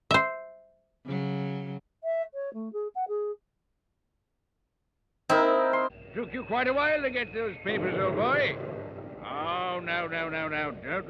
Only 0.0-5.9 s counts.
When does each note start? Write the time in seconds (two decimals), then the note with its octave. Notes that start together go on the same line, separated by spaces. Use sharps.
0.11 C5 E5
1.05 C#3 F#3
2.03 E5
2.34 C#5
2.53 A3
2.73 G#4
2.95 F#5
3.08 G#4
5.29 C4 D#4 E4 A#4
5.73 C6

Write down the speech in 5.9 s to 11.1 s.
Took you quite a while to get those papers, old boy. Oh, now, now, now, now. Don't